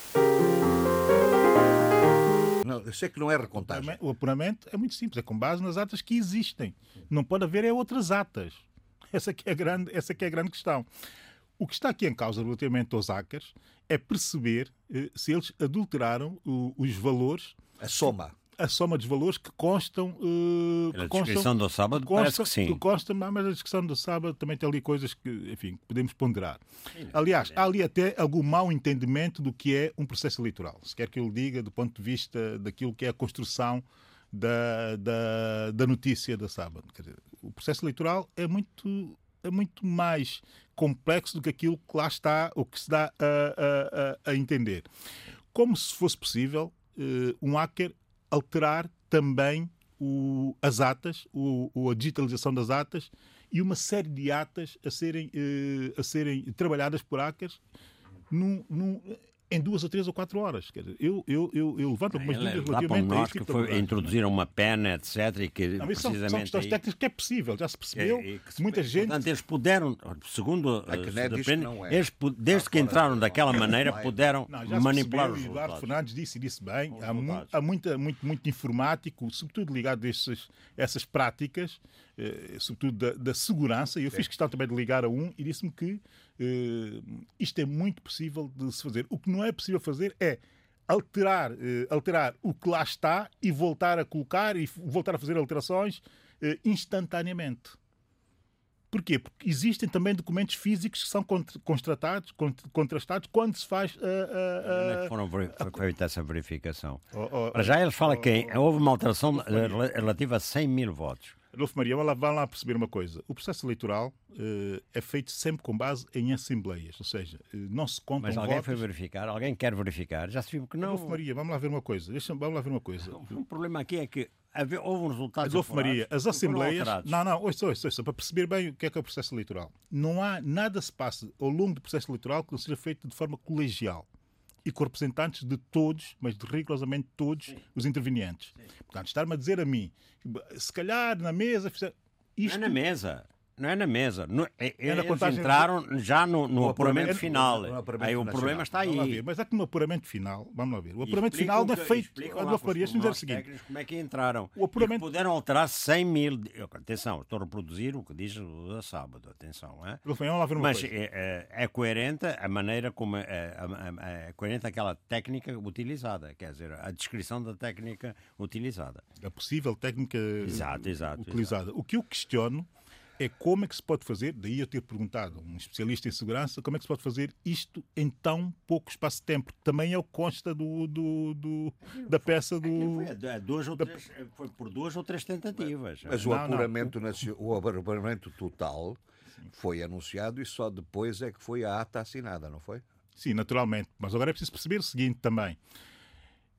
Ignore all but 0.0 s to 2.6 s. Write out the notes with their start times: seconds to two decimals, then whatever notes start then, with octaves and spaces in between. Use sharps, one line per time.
0.15 C#3 G4 A#4
0.39 F3
0.62 F2
0.85 C4
1.09 G3 A#4 C#5
1.21 G#4 C5
1.32 C4 G4 A#4
1.44 F4 G#4
1.55 A#2 D#4 G4
1.79 A#2
1.91 G#4
2.02 D#3 G4 A#4
2.26 G#3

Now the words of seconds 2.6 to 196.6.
Não, eu sei que não é recontagem. O apuramento é muito simples. É com base nas atas que existem. Não pode haver é outras atas. Essa que é a grande, essa que é a grande questão. O que está aqui em causa relativamente aos hackers é perceber eh, se eles adulteraram o, os valores. A soma a soma dos valores que constam. Uh, a descrição do sábado consta, parece que sim. Que consta, mas a descrição do sábado também tem ali coisas que, enfim, podemos ponderar. Aliás, há ali até algum mau entendimento do que é um processo eleitoral. Se quer que eu lhe diga, do ponto de vista daquilo que é a construção da, da, da notícia da sábado. Dizer, o processo eleitoral é muito é muito mais complexo do que aquilo que lá está, ou que se dá a, a, a entender. Como se fosse possível uh, um hacker alterar também o, as atas, o, a digitalização das atas e uma série de atas a serem, eh, a serem trabalhadas por hackers num, num, em duas ou três ou quatro horas. Quer dizer, eu, eu, eu, eu levanto algumas dúvidas relativamente a isso. que foi, introduziram uma pena, etc. E que não, precisamente são, questões aí... técnicas que é possível, já se percebeu. É, que muita gente. Portanto, eles puderam, segundo. A eh, depende, é. eles, desde que entraram daquela maneira, puderam não, manipular os resultados. Eduardo Fernandes disse, disse bem, há, mu há muita, muito, muito informático, sobretudo ligado a essas, essas práticas, sobretudo da, da, segurança. E eu fiz questão também de ligar a um e disse-me que eh, isto é muito possível de se fazer. O que não é possível fazer é alterar, eh, alterar o que lá está e voltar a colocar e voltar a fazer alterações eh, instantaneamente. Porquê? Porque existem também documentos físicos que são contratados, contrastados quando se faz. Uh, uh, uh, foram feita essa verificação. Oh, oh, Para já eles falam oh, que houve uma alteração relativa a 100 mil votos. Adolfo Maria, vamos lá, lá perceber uma coisa. O processo eleitoral uh, é feito sempre com base em assembleias, ou seja, uh, não se contam Mas alguém votos... foi verificar, alguém quer verificar, já se viu que não... Adolfo Maria, vamos lá ver uma coisa, Deixa, vamos lá ver uma coisa. O problema aqui é que houve um resultado... Adolfo Maria, as assembleias... Não, não, ouça, ouça, ouça, para perceber bem o que é que é o processo eleitoral. Não há, nada se passa ao longo do processo eleitoral que não seja feito de forma colegial e com representantes de todos, mas de rigorosamente todos Sim. os intervenientes. Sim. Portanto, estar-me a dizer a mim, se calhar na mesa. Isto... Não é na mesa. Não é na mesa. No, é, é eles entraram já no, no, no apuramento, apuramento, final. No apuramento aí o problema está aí. Mas é que no apuramento final, vamos lá ver, o apuramento final é feito. A dizer o seguinte: como é que entraram? O apuramento... puderam alterar 100 mil. Atenção, estou a reproduzir o que diz o sábado, atenção. É? Mas é, é, coerente a maneira como. É, é, é coerente aquela técnica utilizada, quer dizer, a descrição da técnica utilizada. A possível técnica exato, exato, utilizada. Exato. O que eu questiono é como é que se pode fazer, daí eu ter perguntado a um especialista em segurança, como é que se pode fazer isto em tão pouco espaço de tempo, também é o que consta do, do, do da peça do... Foi, duas ou três, foi por duas ou três tentativas. Mas o apuramento, não. o apuramento total foi anunciado e só depois é que foi a ata assinada, não foi? Sim, naturalmente. Mas agora é preciso perceber o seguinte também.